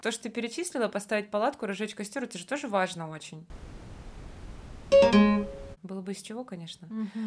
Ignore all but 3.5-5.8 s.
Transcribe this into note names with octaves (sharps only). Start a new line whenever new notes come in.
C#5
A#3
G#3